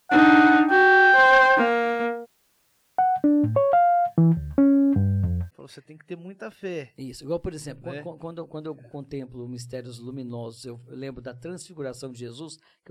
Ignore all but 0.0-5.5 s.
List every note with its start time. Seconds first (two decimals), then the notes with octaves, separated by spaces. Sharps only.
0.11 D4 D#4 F#5
0.70 F#4 G5
1.15 C5
1.57 A#3
2.98 F#5
3.24 D4
3.43 A2
3.56 C#5
3.73 F5
4.18 E3
4.37 D2
4.58 C#4
4.96 G2
5.24 F2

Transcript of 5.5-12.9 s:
Falou, você tem que ter muita fé. Isso. Igual, por exemplo, Né? quando, quando, eu- quando eu contemplo mistérios luminosos, eu lembro da transfiguração de Jesus, que